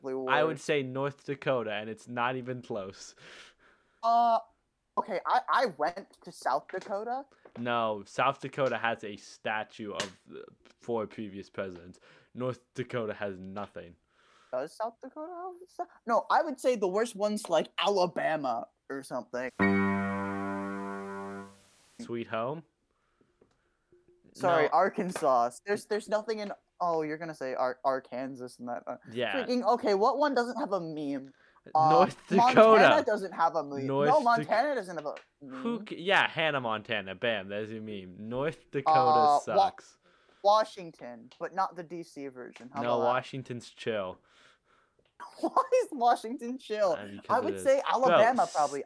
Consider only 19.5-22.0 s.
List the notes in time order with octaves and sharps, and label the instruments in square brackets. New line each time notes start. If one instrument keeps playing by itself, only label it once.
[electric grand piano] G2 G3 A#6 C#7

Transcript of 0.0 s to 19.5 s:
I would say North Dakota, and it's not even close. Uh, okay. I I went to South Dakota. No, South Dakota has a statue of four previous presidents. North Dakota has nothing. Does South Dakota have? No, I would say the worst ones like Alabama or something.